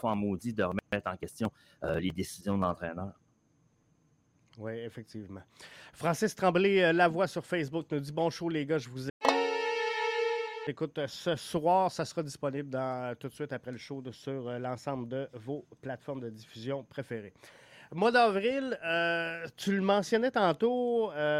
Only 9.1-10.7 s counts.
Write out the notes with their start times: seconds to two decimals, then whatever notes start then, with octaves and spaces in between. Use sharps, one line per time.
9.25 C#4 F#4 A4 A#4